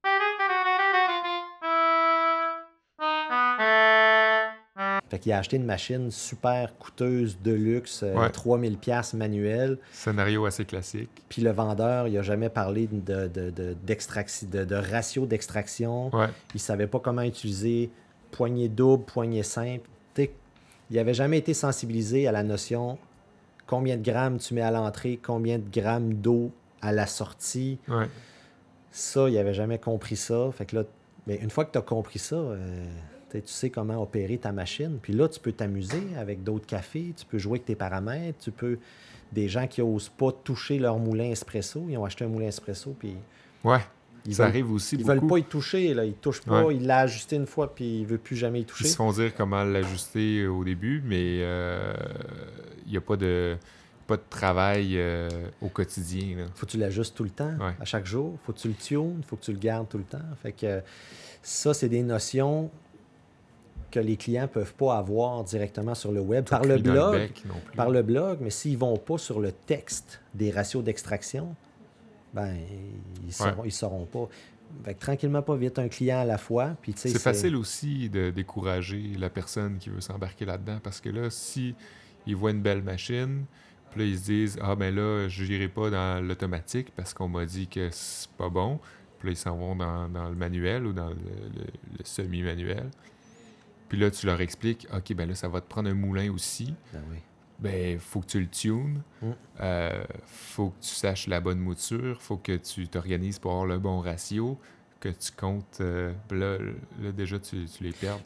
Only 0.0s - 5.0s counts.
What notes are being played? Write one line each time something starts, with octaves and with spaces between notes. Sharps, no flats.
G4
G#4
G4
F#4
F#4
G4
F#4
F4
F4
E4
D#4
B3
A3
G3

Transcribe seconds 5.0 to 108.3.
Fait qu'il a acheté une machine super coûteuse, de luxe, euh, Ouais. 3000 pièces manuelle. Scénario assez classique. Puis le vendeur, il a jamais parlé de, de, de, d'extraction- de- de ratio d'extraction. Ouais, Il savait pas comment utiliser poignée double, poignée simple. Il avait jamais été sensibilisé à la notion combien de grammes tu mets à l'entrée, combien de grammes d'eau à la sortie. ouais. Ça, il avait jamais compris ça. Fait que là, mais une fois que tu as compris ça, euh, tu sais comment opérer ta machine. Puis là, tu peux t'amuser avec d'autres cafés, tu peux jouer avec tes paramètres, tu peux. Des gens qui n'osent pas toucher leur moulin espresso, ils ont acheté un moulin espresso, puis Ouais, ils ça veulent, arrive aussi ils beaucoup. veulent pas y toucher. Là. Ils touchent pas, Ouais. il l'a ajusté une fois, puis il veut plus jamais y toucher. Ils se font dire comment l'ajuster au début, mais euh, il n'y a pas de, pas de travail euh, au quotidien. là. faut que tu l'ajustes tout le temps, Ouais. à chaque jour. faut que tu le tunes, faut que tu le gardes tout le temps. Fait que ça, c'est des notions que les clients peuvent pas avoir directement sur le web. Par le blog, bec par le blog, mais s'ils vont pas sur le texte des ratios d'extraction, ben ils sauront, ils sauront pas. Fait que tranquillement pas vite un client à la fois, puis C'est facile aussi de décourager la personne qui veut s'embarquer là-dedans parce que là, si ils voient une belle machine, puis là, ils se disent Ah, ben là, je n'irai pas dans l'automatique parce qu'on m'a dit que c'est pas bon. Puis là, ils s'en vont dans, dans le manuel ou dans le, le- le semi-manuel. Puis là, tu leur expliques Ok, ben là, ça va te prendre un moulin aussi. Ben oui. Ben, faut que tu le tunes. Mm. Euh, faut que tu saches la bonne mouture. Faut que tu t'organises pour avoir le bon ratio. Que tu comptes. euh, là, là, déjà, tu, tu les perds.